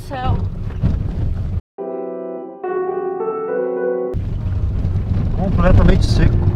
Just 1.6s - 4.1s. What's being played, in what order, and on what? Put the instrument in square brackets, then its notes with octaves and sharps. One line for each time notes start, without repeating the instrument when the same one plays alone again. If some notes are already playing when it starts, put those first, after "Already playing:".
[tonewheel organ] F#3 C4 E4 B4 [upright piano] G4
[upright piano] F#4
G4
F#4
A4
[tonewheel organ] F#3 C4 F#4 [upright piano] B4
[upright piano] B4